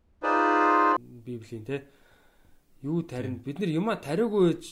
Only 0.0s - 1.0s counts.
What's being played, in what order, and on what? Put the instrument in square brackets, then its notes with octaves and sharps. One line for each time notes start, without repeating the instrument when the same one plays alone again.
[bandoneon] D#4 F4 G#4 B4 C5 D5